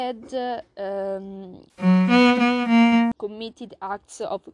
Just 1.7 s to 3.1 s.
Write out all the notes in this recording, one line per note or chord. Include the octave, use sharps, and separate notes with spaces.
F#3
B3
B3
A#3